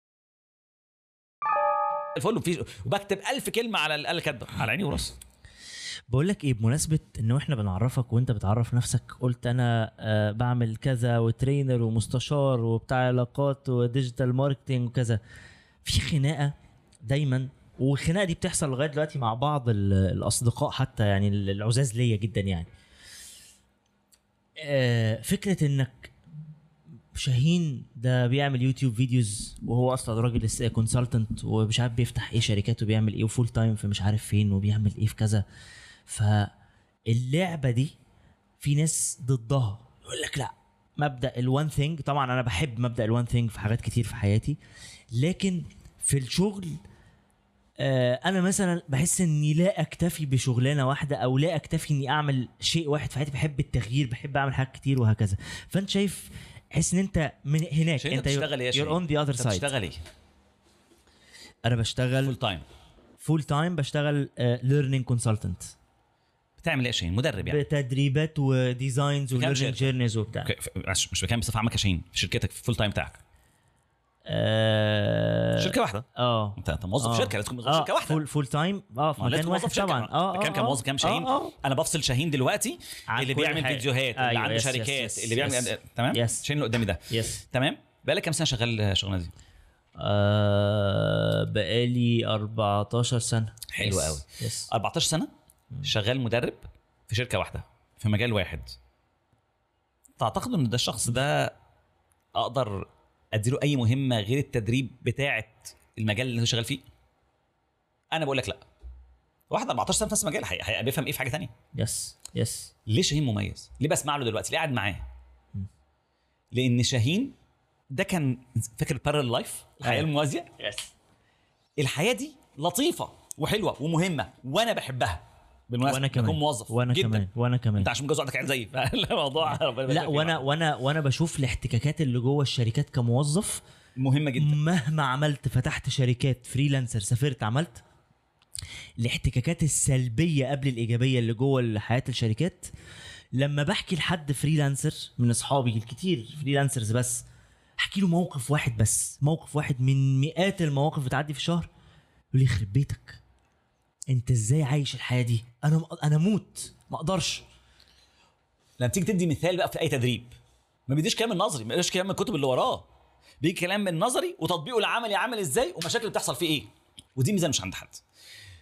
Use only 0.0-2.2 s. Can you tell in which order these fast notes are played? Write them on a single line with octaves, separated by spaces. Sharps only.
D6 A5 D#6 G#5 D5